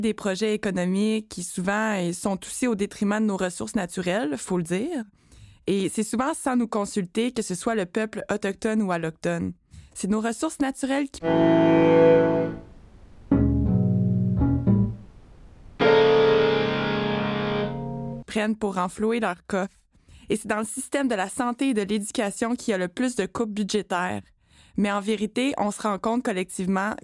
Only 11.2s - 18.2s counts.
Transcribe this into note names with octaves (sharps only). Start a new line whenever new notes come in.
F#2 A2 E3
D2 A#2 G#3 C#4
G#2 B2 F#3
E1 D#2 B2 C#4
A1 A2 G3
C#3 F3 G#3 A#3 A4 A#4 D5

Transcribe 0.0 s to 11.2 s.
des projets économiques qui souvent sont aussi au détriment de nos ressources naturelles, faut le dire. Et c'est souvent sans nous consulter, que ce soit le peuple autochtone ou allochtone. C'est nos ressources naturelles qui